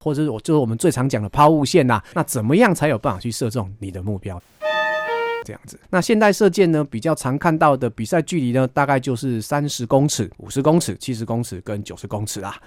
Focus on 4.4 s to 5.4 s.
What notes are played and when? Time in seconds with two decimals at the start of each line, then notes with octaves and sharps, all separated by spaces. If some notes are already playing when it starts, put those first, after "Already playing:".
4.61 D#5 A5
5.06 A#4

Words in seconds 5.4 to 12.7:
这样子，那现代射箭呢，比较常看到的比赛距离呢，大概就是三十公尺、五十公尺、七十公尺跟九十公尺啦。